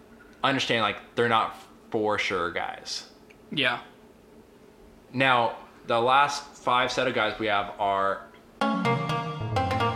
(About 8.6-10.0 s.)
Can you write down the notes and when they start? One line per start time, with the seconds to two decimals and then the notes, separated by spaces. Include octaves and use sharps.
8.61 A3 C#4
8.74 F#3
8.85 C3 A#3
8.97 D#3
9.09 D#3 A#3
9.41 A2
9.52 A2
9.56 F#2 C4
9.71 A2 C4
9.80 A#3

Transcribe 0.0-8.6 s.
I understand like they're not for sure guys. Yeah. Now the last five set of guys we have are